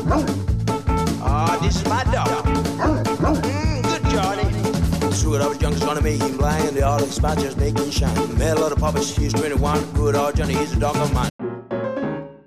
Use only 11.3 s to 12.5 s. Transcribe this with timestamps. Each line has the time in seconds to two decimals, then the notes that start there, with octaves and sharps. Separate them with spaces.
11.39 C2 A#2 F#3
11.71 C2 A#2 F#3 A3 C#5
11.84 C5
11.96 C#4 C#5
12.02 C#2 C3 D#3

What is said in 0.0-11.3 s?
Ah, this is my dog. Mm, good Johnny. Screw it up, junkies gonna make him blind. They all expect just make him shine. Met a lot of puppets, he's 21. Good old Johnny, he's a dog of mine.